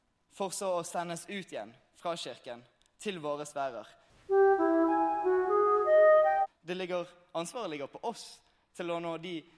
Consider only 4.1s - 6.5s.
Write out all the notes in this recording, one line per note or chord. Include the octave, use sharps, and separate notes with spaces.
G4
E4
G#5
F#4
G#4
D#5
G5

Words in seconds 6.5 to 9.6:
Ligger, ansvaret ligger på oss til å nå de